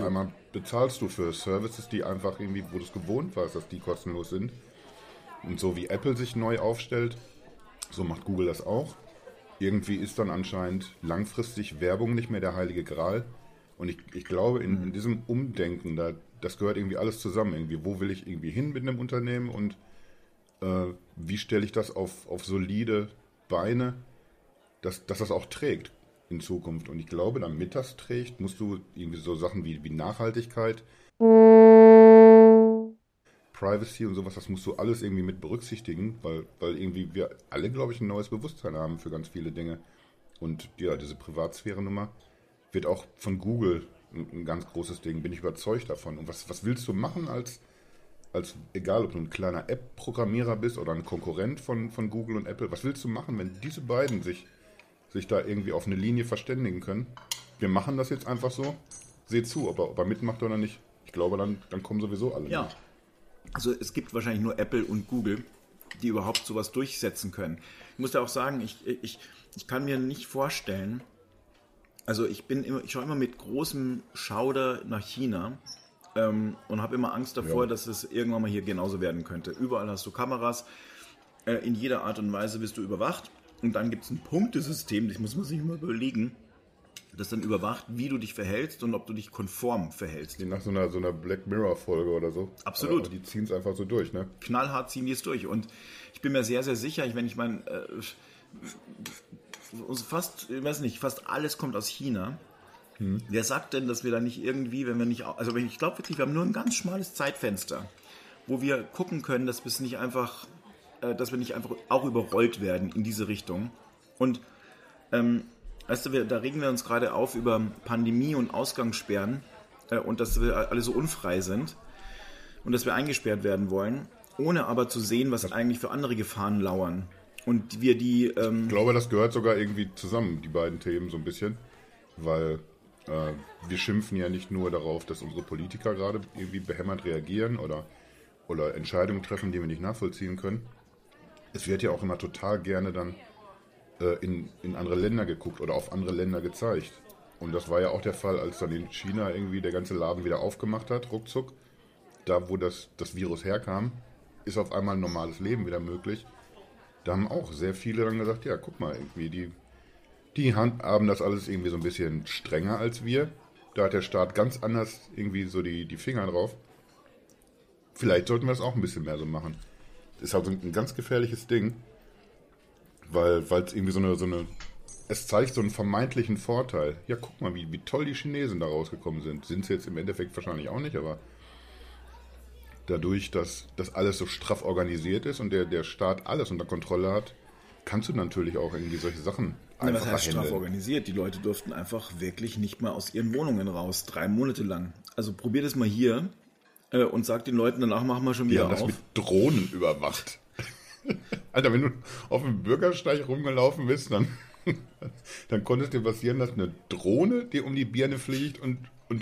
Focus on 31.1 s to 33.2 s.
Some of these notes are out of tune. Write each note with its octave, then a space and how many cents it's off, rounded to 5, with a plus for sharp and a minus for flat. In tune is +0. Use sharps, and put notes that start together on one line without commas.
A3 +20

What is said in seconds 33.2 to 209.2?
Privacy und sowas, das musst du alles irgendwie mit berücksichtigen, weil, weil irgendwie wir alle, glaube ich, ein neues Bewusstsein haben für ganz viele Dinge. Und ja, diese Privatsphäre-Nummer wird auch von Google ein, ein, ganz großes Ding, bin ich überzeugt davon. Und was, was willst du machen als, als, egal ob du ein kleiner App-Programmierer bist oder ein Konkurrent von, von Google und Apple, was willst du machen, wenn diese beiden sich, sich da irgendwie auf eine Linie verständigen können? Wir machen das jetzt einfach so. Seht zu, ob er, ob er mitmacht oder nicht. Ich glaube, dann, dann kommen sowieso alle. Ja. Mit. Also es gibt wahrscheinlich nur Apple und Google, die überhaupt sowas durchsetzen können. Ich muss ja auch sagen, ich, ich, ich kann mir nicht vorstellen, also ich bin immer, ich schaue immer mit großem Schauder nach China ähm, und habe immer Angst davor, ja. dass es irgendwann mal hier genauso werden könnte. Überall hast du Kameras, äh, in jeder Art und Weise wirst du überwacht und dann gibt es ein Punktesystem, das muss man sich immer überlegen das dann überwacht, wie du dich verhältst und ob du dich konform verhältst. Nach so einer, so einer Black Mirror-Folge oder so. Absolut. Aber die ziehen es einfach so durch, ne? Knallhart ziehen die es durch. Und ich bin mir sehr, sehr sicher, wenn ich meine, äh, fast, ich weiß nicht, fast alles kommt aus China. Hm. Wer sagt denn, dass wir da nicht irgendwie, wenn wir nicht, also ich glaube wirklich, wir haben nur ein ganz schmales Zeitfenster, wo wir gucken können, dass wir es nicht einfach, äh, dass wir nicht einfach auch überrollt werden in diese Richtung. Und ähm, weißt du, wir, da regen wir uns gerade auf über Pandemie und Ausgangssperren äh, und dass wir alle so unfrei sind und dass wir eingesperrt werden wollen, ohne aber zu sehen, was eigentlich für andere Gefahren lauern. Und wir die. Ähm ich glaube, das gehört sogar irgendwie zusammen, die beiden Themen so ein bisschen. Weil äh, wir schimpfen ja nicht nur darauf, dass unsere Politiker gerade irgendwie behämmert reagieren oder, oder Entscheidungen treffen, die wir nicht nachvollziehen können. Es wird ja auch immer total gerne dann äh, in, in andere Länder geguckt oder auf andere Länder gezeigt. Und das war ja auch der Fall, als dann in China irgendwie der ganze Laden wieder aufgemacht hat, ruckzuck. Da, wo das, das Virus herkam, ist auf einmal ein normales Leben wieder möglich. Da haben auch sehr viele dann gesagt, ja, guck mal, irgendwie, die, die haben das alles irgendwie so ein bisschen strenger als wir. Da hat der Staat ganz anders irgendwie so die, die Finger drauf. Vielleicht sollten wir das auch ein bisschen mehr so machen. Das ist halt ein ganz gefährliches Ding, weil es irgendwie so eine, so eine, es zeigt so einen vermeintlichen Vorteil. Ja, guck mal, wie, wie toll die Chinesen da rausgekommen sind. Sind sie jetzt im Endeffekt wahrscheinlich auch nicht, aber dadurch, dass das alles so straff organisiert ist und der, der Staat alles unter Kontrolle hat, kannst du natürlich auch irgendwie solche Sachen einfach ja, was heißt straff organisiert? Die Leute durften einfach wirklich nicht mal aus ihren Wohnungen raus, drei Monate lang. Also probier das mal hier äh, und sag den Leuten, danach machen wir schon wieder die haben auf. das mit Drohnen überwacht. Alter, wenn du auf dem Bürgersteig rumgelaufen bist, dann, dann konnte es dir passieren, dass eine Drohne dir um die Birne fliegt und und